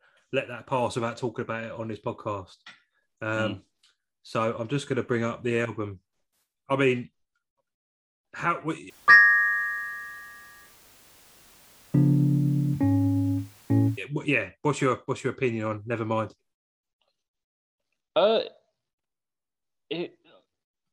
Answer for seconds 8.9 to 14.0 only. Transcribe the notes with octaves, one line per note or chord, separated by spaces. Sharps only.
D6 G#6 A#6
C#3 F3 B3 D4
G#2 C#4
A2 C#4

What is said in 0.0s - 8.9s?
let that pass without talking about it on this podcast. Um, mm. So I'm just going to bring up the album. I mean, how?